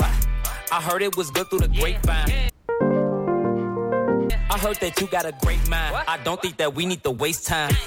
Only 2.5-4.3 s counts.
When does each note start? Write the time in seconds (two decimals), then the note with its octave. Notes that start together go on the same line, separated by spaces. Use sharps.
2.69 A#4
2.80 D3 G3 A#3 C5
2.91 C5
2.96 D5
3.12 G4
3.28 F4
3.44 A#2 G3 A#3 F4
3.76 A#4
3.92 C5
4.08 A#2 G3 C4 A#4